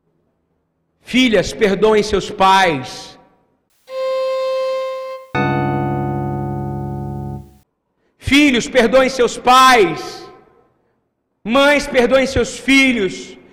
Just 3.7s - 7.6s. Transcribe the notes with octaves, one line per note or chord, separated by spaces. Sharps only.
C5
C#2 G2 F#5 A5 D#6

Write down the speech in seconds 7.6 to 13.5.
Filhos, perdoem seus pais. Mães, perdoem seus filhos.